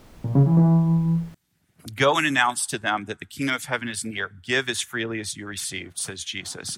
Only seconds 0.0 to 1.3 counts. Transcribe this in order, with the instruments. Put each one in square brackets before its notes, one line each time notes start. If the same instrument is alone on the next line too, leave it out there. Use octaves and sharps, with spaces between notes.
[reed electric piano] A#2
C#3
E3
E3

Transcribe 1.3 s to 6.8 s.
Go and announce to them that the kingdom of heaven is near. Give as freely as you received, says Jesus.